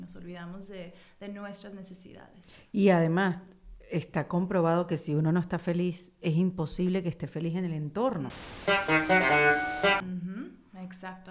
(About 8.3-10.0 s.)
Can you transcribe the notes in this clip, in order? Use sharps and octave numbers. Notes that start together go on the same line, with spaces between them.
G3
D#3
F#3
C3
D3
G3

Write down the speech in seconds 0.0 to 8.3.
nos olvidamos de, de nuestras necesidades. Y además está comprobado que si uno no está feliz, es imposible que esté feliz en el entorno.